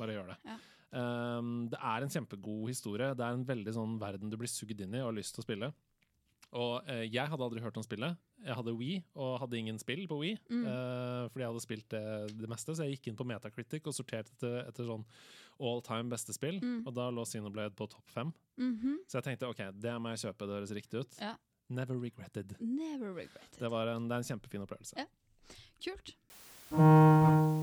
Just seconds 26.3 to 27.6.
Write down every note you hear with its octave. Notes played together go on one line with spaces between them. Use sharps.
D#3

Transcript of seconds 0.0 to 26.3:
Bare gjør det. Ja. Um, det er en kjempegod historie. Det er en veldig sånn verden du blir sugd inn i og har lyst til å spille. Og eh, jeg hadde aldri hørt om spillet. Jeg hadde Wii og hadde ingen spill på Wii. eh, fordi jeg hadde spilt det, det meste, så jeg gikk inn på Metacritic og sorterte etter, etter sånn all time beste spill. Og da lå Sinoblade på topp fem. Mhm. Så jeg tenkte ok, det må jeg kjøpe, det høres riktig ut. Ja. Never regretted. Never regretted. Det, var en, det er en kjempefin opplevelse. Ja. Kult.